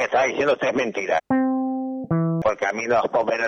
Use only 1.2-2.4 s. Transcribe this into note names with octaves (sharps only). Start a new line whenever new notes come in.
C4
E3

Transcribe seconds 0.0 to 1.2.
que está diciendo usted es mentira,